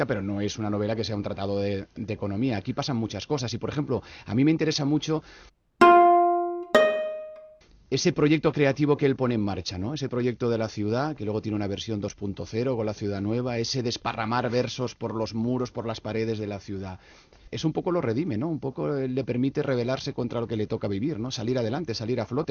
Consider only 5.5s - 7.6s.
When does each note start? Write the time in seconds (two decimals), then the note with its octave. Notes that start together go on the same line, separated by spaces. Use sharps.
5.81 F4
6.75 D#5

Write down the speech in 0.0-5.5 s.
pero no es una novela que sea un tratado de, de economía. Aquí pasan muchas cosas. Y, por ejemplo, a mí me interesa mucho